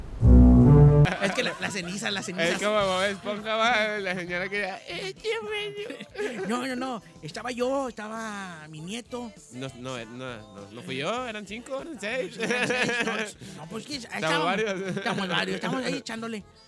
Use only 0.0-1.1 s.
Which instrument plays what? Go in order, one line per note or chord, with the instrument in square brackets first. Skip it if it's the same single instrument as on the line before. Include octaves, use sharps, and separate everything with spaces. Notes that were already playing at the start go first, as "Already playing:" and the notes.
[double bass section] B1
D3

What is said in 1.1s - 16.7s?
es que la, la ceniza, la ceniza. Es como Bob Esponja, va, la señora que ya... "Écheme". No, no, no. Estaba yo, estaba mi nieto. No, no, no, no, no fui yo, eran cinco, eran seis. No, no, pues que Estamos varios. Estamos varios, estamos ahí echándole.